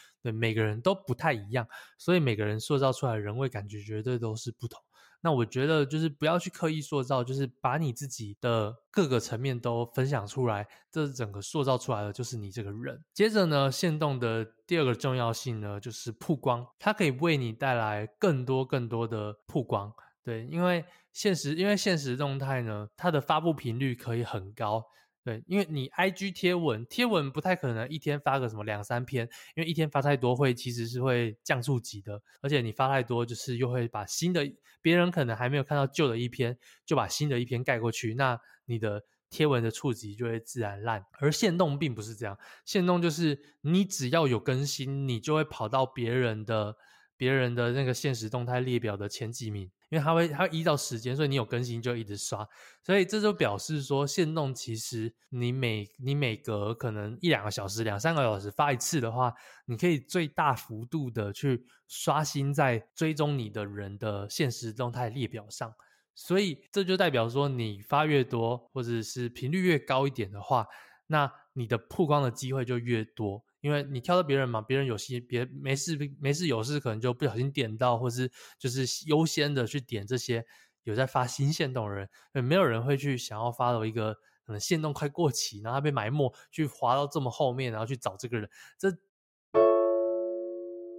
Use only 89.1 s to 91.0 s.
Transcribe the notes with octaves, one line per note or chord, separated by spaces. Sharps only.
F4 A4 C#5 E5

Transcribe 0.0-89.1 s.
对，每个人都不太一样，所以每个人塑造出来的人味感觉绝对都是不同。那我觉得就是不要去刻意塑造，就是把你自己的各个层面都分享出来，这整个塑造出来的就是你这个人。接着呢，限动的第二个重要性呢，就是曝光，它可以为你带来更多更多的曝光。对，因为现实，因为现实动态呢，它的发布频率可以很高。对，因为你 IG 贴文，贴文不太可能一天发个什么两三篇，因为一天发太多会其实是会降触级的，而且你发太多就是又会把新的 别人可能还没有看到旧的一篇，就把新的一篇盖过去，那你的贴文的触及就会自然烂。而限动并不是这样，限动就是你只要有更新，你就会跑到别人的别人的那个现实动态列表的前几名。因为它会它会依照时间，所以你有更新就一直刷，所以这就表示说，限动其实你每你每隔可能一两个小时、两三个小时发一次的话，你可以最大幅度的去刷新在追踪你的人的现实动态列表上，所以这就代表说，你发越多或者是频率越高一点的话，那你的曝光的机会就越多。因为你挑到别人嘛，别人有心，别没事没事有事，可能就不小心点到，或是就是优先的去点这些有在发新限动的人，没有人会去想要发到一个可能限动快过期，然后他被埋没，去滑到这么后面，然后去找这个人，这